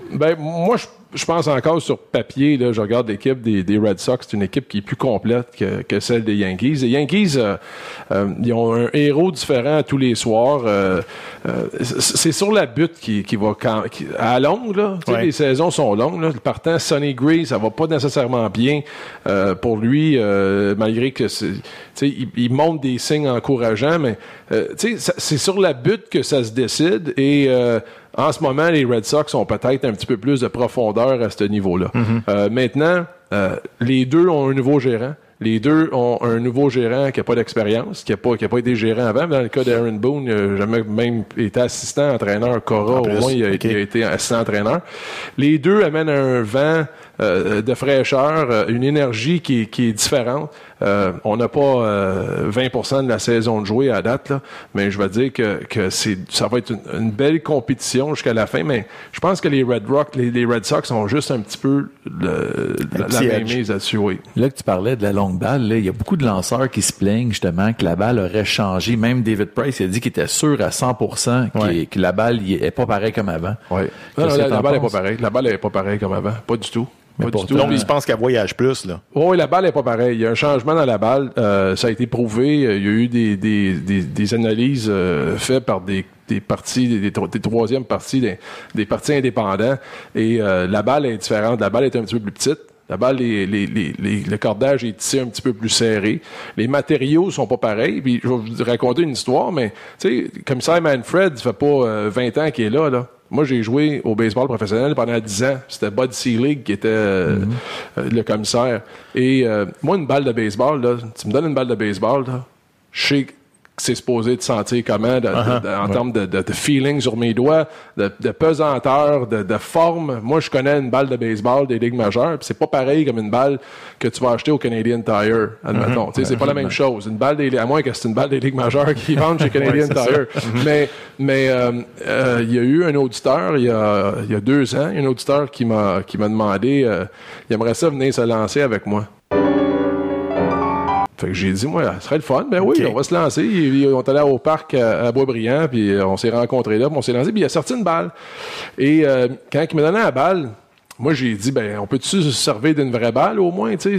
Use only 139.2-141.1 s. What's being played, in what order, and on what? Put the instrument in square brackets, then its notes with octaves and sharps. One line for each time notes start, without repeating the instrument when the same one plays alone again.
[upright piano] E2 C#3 G3 D4 B4 D5
C#5
C#5
B4
C#5
C#5
E5
E2 C#3 F#3 B4 D5
D6
A5 C#6
G5 B5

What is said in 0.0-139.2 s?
Ben, moi, je pense encore sur papier, là, je regarde l'équipe des, des Red Sox, c'est une équipe qui est plus complète que, que celle des Yankees. Les Yankees, euh, euh, ils ont un héros différent tous les soirs. euh, c'est sur la butte qui, qui va quand, qui- à longue, là. Ouais. Les saisons sont longues. Là. Le partant Sonny Gray, ça va pas nécessairement bien pour lui, malgré que il, il montre des signes encourageants, mais c'est sur la butte que ça se décide. Et en ce moment, les Red Sox ont peut-être un petit peu plus de profondeur à ce niveau-là. Euh, maintenant, euh, les deux ont un nouveau gérant. Les deux ont un nouveau gérant qui n'a pas d'expérience, qui n'a pas, qui a pas été gérant avant. Dans le cas d'Aaron Boone, il n'a jamais même été assistant entraîneur. Cora, En au moins, il a, ok. il a été assistant entraîneur. Les deux amènent un vent euh, de fraîcheur, euh, une énergie qui, est- qui est différente. Euh, on n'a pas euh, 20% de la saison de jouer à date, là, mais je vais dire que, que c'est, ça va être une, une belle compétition jusqu'à la fin. Mais je pense que les Red Rock, les, les Red Sox ont juste un petit peu le, la, la petit même edge. mise là-dessus, oui. Là que tu parlais de la longue balle, là, il y a beaucoup de lanceurs qui se plaignent justement que la balle aurait changé. Même David Price il a dit qu'il était sûr à 100% qu'il- Ouais. que la balle est pas pareille comme avant. Ouais. Qu'est-ce Non, non, la, balle n'est pas pareille. La balle n'est pas pareille comme avant. Pas du tout. Mais Pas du tout. Donc, ils pensent qu'elle voyage plus, là. Oui, la balle est pas pareille. Il y a un changement dans la balle. Euh, ça a été prouvé. Euh, Il y a eu des, des, des, des analyses euh, faites par des, des parties, des, des, tro- des troisièmes parties, des, des partis indépendants. Et euh, la balle est différente. La balle est un petit peu plus petite. La balle, les, les, les, les- le cordage est tissé un petit peu plus serré. Les matériaux sont pas pareils. Puis je vais vous raconter une histoire, mais tu sais, comme ça, Manfred, ça fait pas euh, 20 ans qu'il est là, là. Moi, j'ai joué au baseball professionnel pendant 10 ans. C'était Bud Selig qui était euh, euh, le commissaire. Et euh, moi, une balle de baseball, là, tu me donnes une balle de baseball, là, je sais c'est supposé te sentir comment de- de- de- en termes de, de, de feeling sur mes doigts, de, de pesanteur, de, de forme. Moi, je connais une balle de baseball des ligues majeures, c'est pas pareil comme une balle que tu vas acheter au Canadian Tire, admettons. Sais, C'est pas la même chose. Une balle des, à moins que c'est une balle des ligues majeures qui vendent chez Canadian Ouais, Tire. Mais mais euh, euh, il y a eu un auditeur il y a, il y a deux ans, un auditeur qui m'a qui m'a demandé, euh, il aimerait ça venir se lancer avec moi.